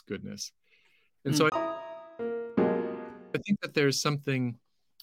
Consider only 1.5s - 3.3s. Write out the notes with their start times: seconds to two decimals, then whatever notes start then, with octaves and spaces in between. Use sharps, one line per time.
1.52 E4 A#5 D#6
2.19 A#3
2.57 B2 F#3 G#3 A#3 F4 G4